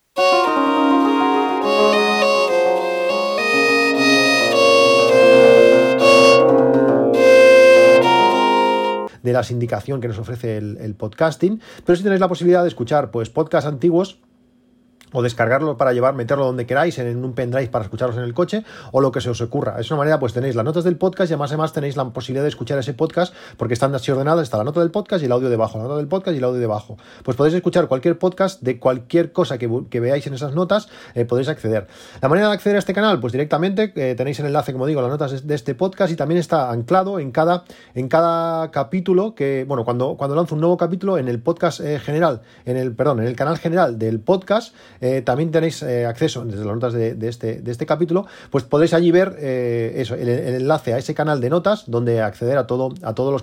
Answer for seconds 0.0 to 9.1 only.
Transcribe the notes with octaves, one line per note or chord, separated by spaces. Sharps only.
F#4 C#5
F4
D#4 A#4
C#4
C#4
D#4
F4
G#4 A#4
F#4
G#4
F#4
G#3 C#5
G#3
F#3 D#5
G#3
C#5
F#3
F3 C5
F#3
C5
G#3 C#5
A#3 D#5
C#3
C#3
C3 D#5
C#3
C3
C#3
A#2
C#5
C3
A#2
C3 C5
A#2
C3
A#2
A#2
C3
A#2 C#5
C3
C3
D#3
C#3
C3
C3
A#2
C5
A#2
C3
C3
F#3 A#4
G#3
C4 A#4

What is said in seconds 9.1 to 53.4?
de las indicación que nos ofrece el, el podcasting. Pero si tenéis la posibilidad de escuchar pues podcasts antiguos, o descargarlo para llevar, meterlo donde queráis, en un pendrive para escucharlos en el coche, o lo que se os ocurra. Es una manera, pues tenéis las notas del podcast y además, además tenéis la posibilidad de escuchar ese podcast porque están así ordenadas, está la nota del podcast y el audio debajo, la nota del podcast y el audio debajo. Pues podéis escuchar cualquier podcast de cualquier cosa que, que veáis en esas notas, eh, podéis acceder. La manera de acceder a este canal, pues directamente eh, tenéis el enlace, como digo, las notas de este podcast y también está anclado en cada, en cada capítulo que, bueno, cuando, cuando lanzo un nuevo capítulo en el podcast eh, general, en el, perdón, en el canal general del podcast, también tenéis acceso desde las notas de, este, de este capítulo, pues podéis allí ver eso, el, enlace a ese canal de notas donde acceder a, todo, a todos los